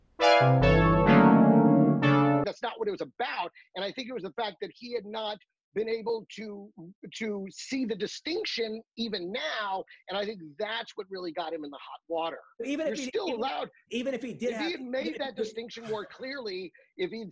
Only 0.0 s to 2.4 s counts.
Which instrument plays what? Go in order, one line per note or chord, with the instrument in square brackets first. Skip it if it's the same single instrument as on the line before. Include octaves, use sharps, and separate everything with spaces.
[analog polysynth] E4 B4 D5 F5 G#5
C3
G1 E3 A4 C#5
D3 D#3 F#3 A3 A#3 C#4
C#3 D4 A4